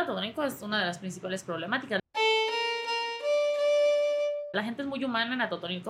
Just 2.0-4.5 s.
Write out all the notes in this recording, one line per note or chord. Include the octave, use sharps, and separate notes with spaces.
A4
A#4
A#4
D5
D5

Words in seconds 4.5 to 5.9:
La gente es muy humana en Atotónico,